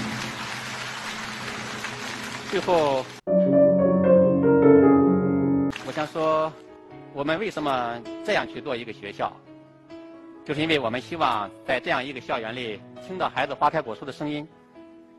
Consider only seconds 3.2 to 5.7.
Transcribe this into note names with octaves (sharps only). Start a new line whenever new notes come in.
F#3 D5
C#3
D5
F#3
C#5
F#3
F#3 C5
C#3
C#3 A#4
C#3 A4
C#3 G#4
F#3
C#3
C#3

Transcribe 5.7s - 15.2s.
我想说，我们为什么这样去做一个学校？就是因为我们希望在这样一个校园里听到孩子花开果树的声音。